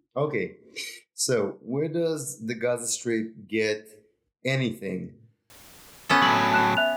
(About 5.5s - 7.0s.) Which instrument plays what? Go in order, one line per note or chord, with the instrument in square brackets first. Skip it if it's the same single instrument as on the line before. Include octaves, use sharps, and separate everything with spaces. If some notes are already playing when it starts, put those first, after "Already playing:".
[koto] B3 C#4 A4
[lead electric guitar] A2 F#3 [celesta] F#7
[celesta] A5 F#6 E7
E5 F#6 F7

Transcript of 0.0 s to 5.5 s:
Okay, so where does the Gaza Strip get anything